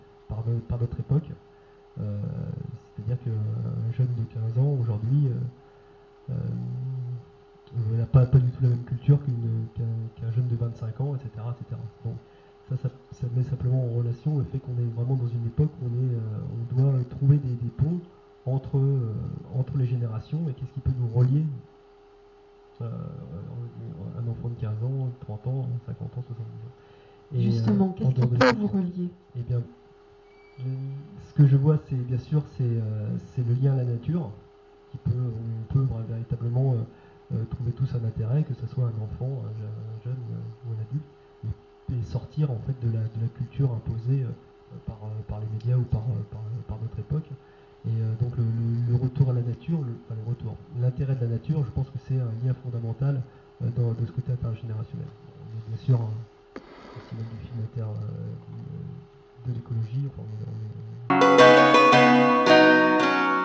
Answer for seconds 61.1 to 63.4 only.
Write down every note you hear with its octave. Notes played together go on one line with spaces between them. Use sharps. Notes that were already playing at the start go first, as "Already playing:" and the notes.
Already playing: C#3 F#3 C#4
B4
C#3 B3 D#4 B4
C#5
B4
C#3 B3 D#4 B4
F#3 B3 D#4
F#3 C#4